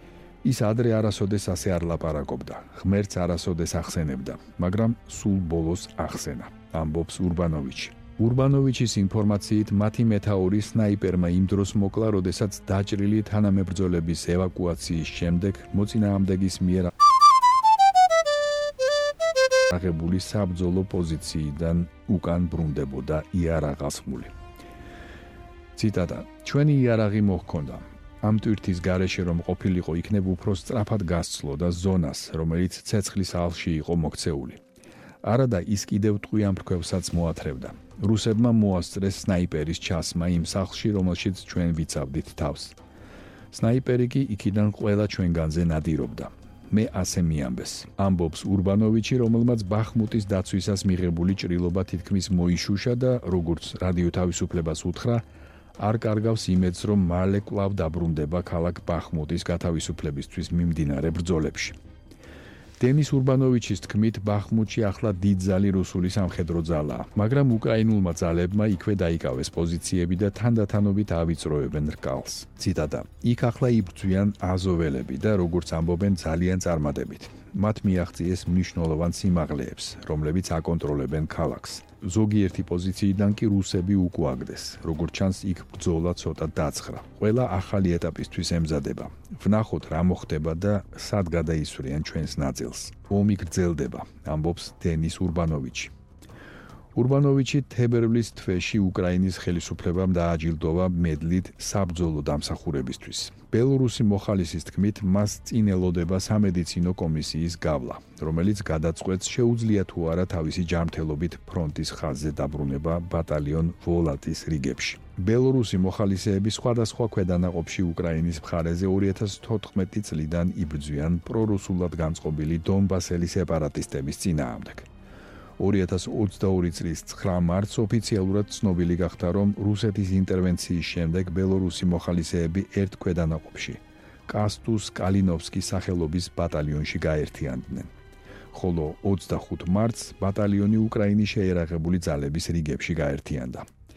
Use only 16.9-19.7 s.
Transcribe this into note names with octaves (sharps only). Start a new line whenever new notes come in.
D6
C6
D6
C6
B5
C6
A5
G5
F#5
E5
D5
C5
D5
E5
C5
C5